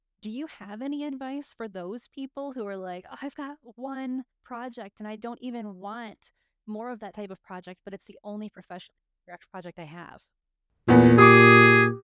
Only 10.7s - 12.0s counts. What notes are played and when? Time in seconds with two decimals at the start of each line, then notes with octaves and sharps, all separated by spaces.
10.88 E2 A#2 B3
11.18 G4 G#4 D6 D#6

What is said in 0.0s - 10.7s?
do you have any advice for those people who are like, oh, I've got one project and I don't even want more of that type of project, but it's the only professional project I have?